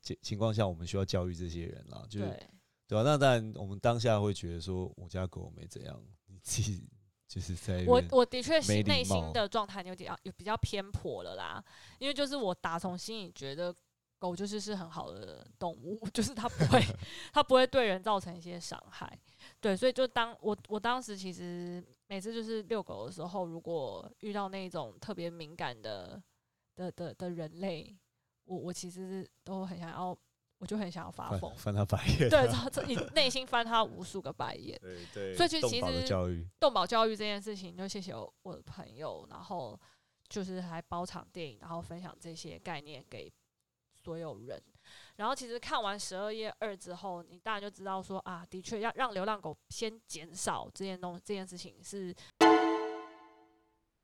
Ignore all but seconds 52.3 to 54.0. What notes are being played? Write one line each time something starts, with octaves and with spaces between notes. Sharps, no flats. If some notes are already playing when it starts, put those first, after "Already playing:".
E4 A4 F#5 A5 C6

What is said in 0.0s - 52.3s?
情况下，我们需要教育这些人啦，就是对吧？那当然，我们当下会觉得说我家狗没怎样，你自己。就是在我我的确是内心的状态有点有比较偏颇了啦，因为就是我打从心里觉得狗就是是很好的动物， 就是它不会它不会对人造成一些伤害，对，所以就当我我当时其实每次就是遛狗的时候，如果遇到那种特别敏感的的的的人类，我我其实都很想要。我就很想要发疯，翻他白眼。对，这你内心翻他无数个白眼。对对。所以就其实教育，动保教育这件事情，就谢谢我的朋友，然后就是还包场电影，然后分享这些概念给。所有人，然后其实看完十二页二之后，你当然就知道说啊，的确要让流浪狗先减少这件东这件事情是